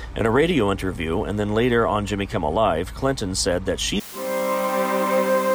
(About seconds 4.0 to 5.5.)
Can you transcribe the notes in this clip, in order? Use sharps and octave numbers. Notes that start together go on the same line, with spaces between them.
G3 C4 D#4 C5